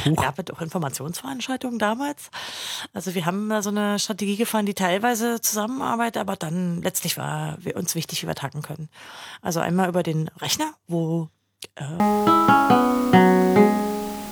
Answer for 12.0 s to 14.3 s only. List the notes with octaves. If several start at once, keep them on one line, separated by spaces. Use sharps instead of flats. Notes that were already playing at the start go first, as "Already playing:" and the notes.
Already playing: G#3
E4
C#4
B3
F#3
G#3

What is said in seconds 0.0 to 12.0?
Gab es auch Informationsveranstaltungen damals. Also wir haben da so eine Strategie gefahren, die teilweise zusammenarbeitet, aber dann letztlich war uns wichtig, wie wir tacken können. Also einmal über den Rechner, wo äh,